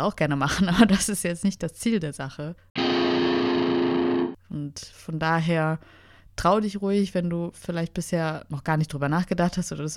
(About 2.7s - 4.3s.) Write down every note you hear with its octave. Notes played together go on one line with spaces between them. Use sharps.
A#3 C4 F4 G#4 A4 G5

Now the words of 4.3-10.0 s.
Und von daher trau dich ruhig, wenn du vielleicht bisher noch gar nicht drüber nachgedacht hast oder das